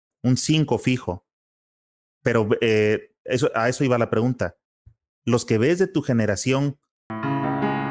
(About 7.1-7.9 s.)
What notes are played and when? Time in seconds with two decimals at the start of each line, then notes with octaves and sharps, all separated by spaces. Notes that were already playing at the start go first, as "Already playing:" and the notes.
Already playing: A2
7.23 C#3
7.43 C#2
7.62 G#3